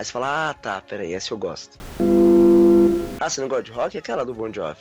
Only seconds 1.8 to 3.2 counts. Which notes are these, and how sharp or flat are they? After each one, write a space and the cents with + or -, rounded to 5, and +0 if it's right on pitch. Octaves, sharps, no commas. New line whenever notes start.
G3 +40 B3 +35 F4 -35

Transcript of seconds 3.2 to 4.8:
Ah, você não gosta de rock? E aquela do Bon Jovi?